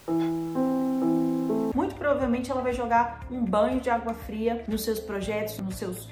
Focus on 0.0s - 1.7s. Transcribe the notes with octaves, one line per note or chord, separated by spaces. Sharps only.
E3
C4
E3
A3